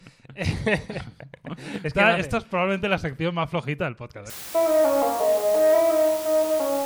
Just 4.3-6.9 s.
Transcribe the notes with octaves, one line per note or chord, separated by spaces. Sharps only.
E4
D#4
C#4
A#3
G#3
G#3
D#4
E4
D#4
D#4
D#4
C#4